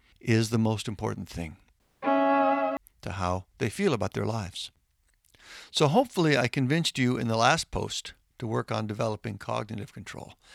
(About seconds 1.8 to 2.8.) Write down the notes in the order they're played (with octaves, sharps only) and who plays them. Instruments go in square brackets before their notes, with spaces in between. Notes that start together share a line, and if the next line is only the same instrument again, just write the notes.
[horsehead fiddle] C#4 E5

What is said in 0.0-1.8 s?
is the most important thing